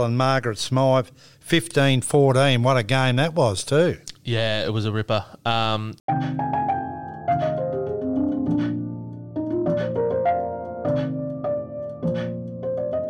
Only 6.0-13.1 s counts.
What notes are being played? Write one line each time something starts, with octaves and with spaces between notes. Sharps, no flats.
C3 D#3 G5
G#5
G#5
G5
C3 D#3 F5
D#5
C5
G4
G#4
C4
D4
C4
A#2 F3 D4
D#4
F4
A#2 F3 D5
C5
A#4
C5
F5
C3 D#3 D5
D5
A#2 F3 C5
C5
D5
D#5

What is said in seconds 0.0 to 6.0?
and Margaret Smythe 15 14. What a game that was, too. Yeah, it was a ripper. Um,